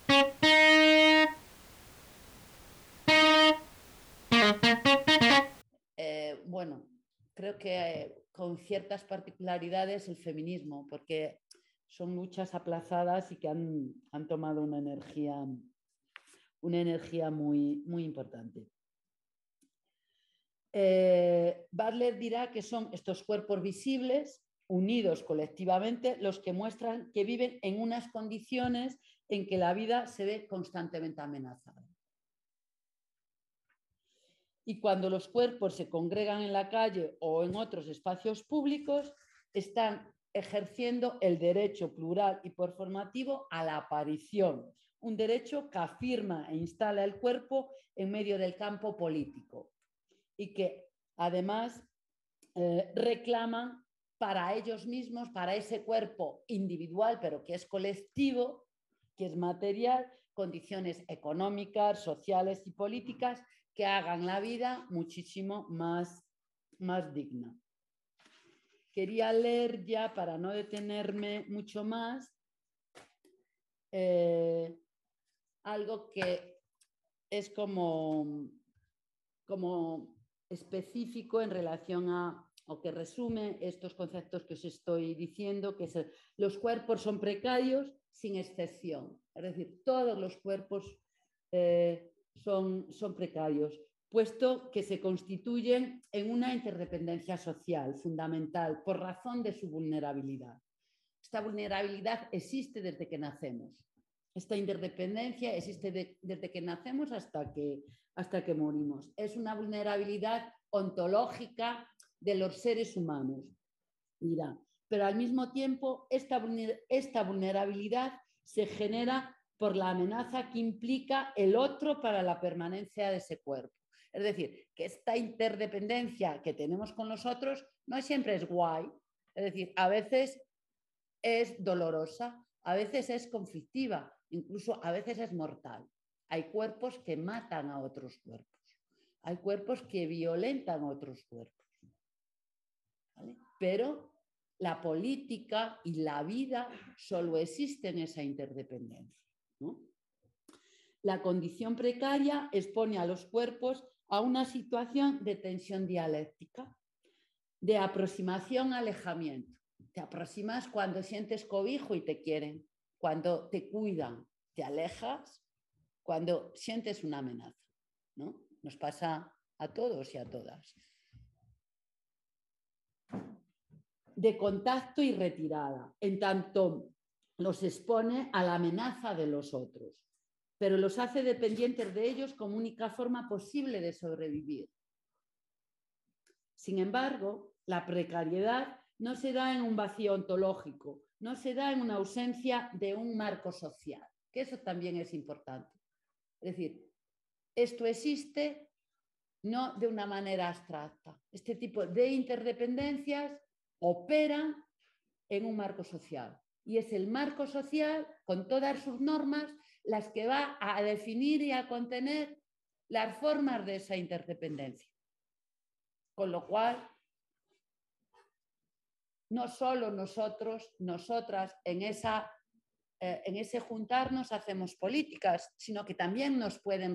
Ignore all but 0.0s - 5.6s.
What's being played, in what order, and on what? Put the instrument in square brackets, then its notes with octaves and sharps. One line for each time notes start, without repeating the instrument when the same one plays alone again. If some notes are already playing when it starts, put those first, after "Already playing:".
[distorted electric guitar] C#4
D#4
D#4
A#3
G#3
A#3
C#4
D#4
A#3
C#4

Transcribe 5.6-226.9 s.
eh, bueno, creo que eh, con ciertas particularidades el feminismo, porque son luchas aplazadas y que han, han tomado una energía, una energía muy, muy importante. Eh, dirá que son estos cuerpos visibles, unidos colectivamente, los que muestran que viven en unas condiciones en que la vida se ve constantemente amenazada. Y cuando los cuerpos se congregan en la calle o en otros espacios públicos, están ejerciendo el derecho plural y performativo a la aparición, un derecho que afirma e instala el cuerpo en medio del campo político, y que además eh, reclaman para ellos mismos, para ese cuerpo individual, pero que es colectivo, que es material, condiciones económicas, sociales y políticas que hagan la vida muchísimo más, más digna. Quería leer ya, para no detenerme mucho más, eh, algo que es como, como específico en relación a, o que resume estos conceptos que os estoy diciendo, que los cuerpos son precarios sin excepción. Es decir, todos los cuerpos eh, son, son precarios, puesto que se constituyen en una interdependencia social fundamental por razón de su vulnerabilidad. Esta vulnerabilidad existe desde que nacemos. Esta interdependencia existe desde que nacemos hasta que, hasta que morimos. Es una vulnerabilidad ontológica de los seres humanos. Mira, pero al mismo tiempo esta, esta vulnerabilidad se genera por la amenaza que implica el otro para la permanencia de ese cuerpo. Es decir, que esta interdependencia que tenemos con los otros no siempre es guay. Es decir, a veces es dolorosa, a veces es conflictiva, incluso a veces es mortal. Hay cuerpos que matan a otros cuerpos, hay cuerpos que violentan a otros cuerpos. Pero la política y la vida solo existen en esa interdependencia. La condición precaria expone a los cuerpos a una situación de tensión dialéctica, de aproximación-alejamiento. Te aproximas cuando sientes cobijo y te quieren, cuando te cuidan, te alejas cuando sientes una amenaza. ¿no? Nos pasa a todos y a todas. De contacto y retirada, en tanto los expone a la amenaza de los otros, pero los hace dependientes de ellos como única forma posible de sobrevivir. Sin embargo, la precariedad no se da en un vacío ontológico, no se da en una ausencia de un marco social, que eso también es importante. Es decir, esto existe no de una manera abstracta. Este tipo de interdependencias operan en un marco social. Y es el marco social, con todas sus normas, las que va a definir y a contener las formas de esa interdependencia. Con lo cual, no solo nosotros, nosotras, en, esa, eh, en ese juntarnos hacemos políticas, sino que también nos pueden